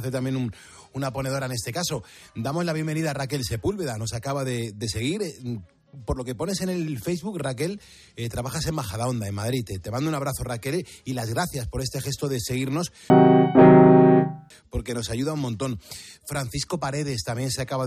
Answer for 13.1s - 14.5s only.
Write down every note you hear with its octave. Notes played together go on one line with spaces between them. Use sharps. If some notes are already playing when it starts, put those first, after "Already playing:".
Already playing: C3 D#3 F#3 F#5
C3 D#3 F#3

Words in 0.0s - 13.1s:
hace también un- una ponedora en este caso. Damos la bienvenida a Raquel Sepúlveda, nos acaba de, de seguir. Eh, Por lo que pones en el Facebook, Raquel, eh, trabajas en Majadahonda, en Madrid. Te, mando un abrazo, Raquel, y las gracias por este gesto de seguirnos,